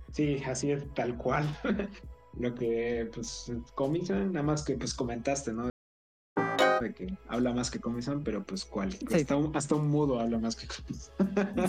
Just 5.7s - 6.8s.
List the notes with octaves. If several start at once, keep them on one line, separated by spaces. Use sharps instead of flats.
A1 G4
G#3 F#4 C5 D#5 G5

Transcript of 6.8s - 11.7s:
De que habla más que Comic-Con, pero pues cuál. Hasta, un, hasta un mudo habla más que Comic-Con.